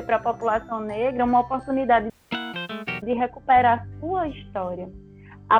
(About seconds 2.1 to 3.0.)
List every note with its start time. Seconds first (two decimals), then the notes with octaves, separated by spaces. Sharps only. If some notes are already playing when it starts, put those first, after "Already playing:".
2.32 A#3 E4 F#5
2.54 F3 C5
2.69 G#3 A3
2.87 B1 E2 F#4 G4 A#4